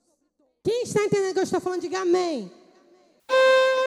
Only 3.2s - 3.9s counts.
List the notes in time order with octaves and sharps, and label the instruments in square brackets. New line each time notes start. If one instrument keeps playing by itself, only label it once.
[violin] C5